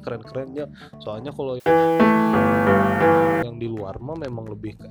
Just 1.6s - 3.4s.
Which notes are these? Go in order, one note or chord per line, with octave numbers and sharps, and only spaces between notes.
E3
A3
G1
G2
E3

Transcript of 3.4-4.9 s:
yang di luar mah memang lebih ke